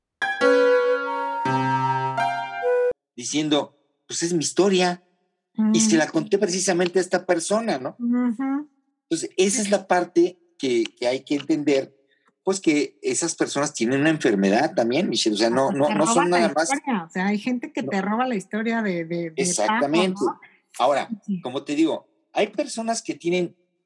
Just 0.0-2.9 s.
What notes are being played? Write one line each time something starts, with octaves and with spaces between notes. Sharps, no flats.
G5 G#6
C#4 B4
A#5
C3
F5 G5
B4